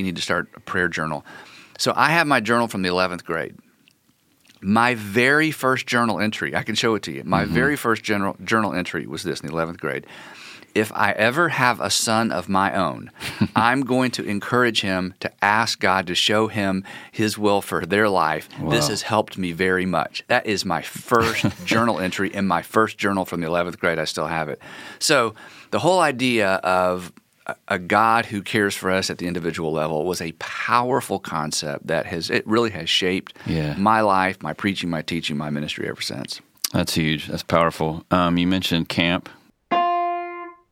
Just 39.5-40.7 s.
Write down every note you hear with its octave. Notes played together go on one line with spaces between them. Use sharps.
F4